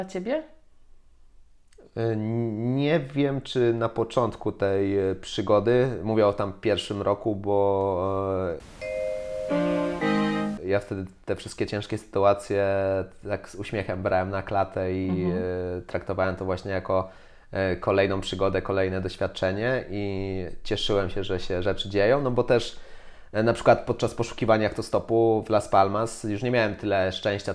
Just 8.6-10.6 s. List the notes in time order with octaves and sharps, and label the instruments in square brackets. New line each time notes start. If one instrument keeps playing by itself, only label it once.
[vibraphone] C5 D#5
[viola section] F3 [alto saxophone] D4
[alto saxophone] D#3 [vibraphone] G#3 [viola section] C4 D#5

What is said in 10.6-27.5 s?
e, ja wtedy te wszystkie ciężkie sytuacje tak z uśmiechem brałem na klatę i mhm. traktowałem to właśnie jako kolejną przygodę, kolejne doświadczenie i cieszyłem się, że się rzeczy dzieją, no bo też na przykład podczas poszukiwania stopu w Las Palmas już nie miałem tyle szczęścia